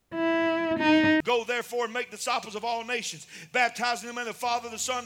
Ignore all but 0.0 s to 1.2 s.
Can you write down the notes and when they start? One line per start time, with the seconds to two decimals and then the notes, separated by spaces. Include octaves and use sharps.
0.15 E4
0.79 D#4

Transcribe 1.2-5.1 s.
Go therefore and make disciples of all nations, baptizing them in the Father, the Son,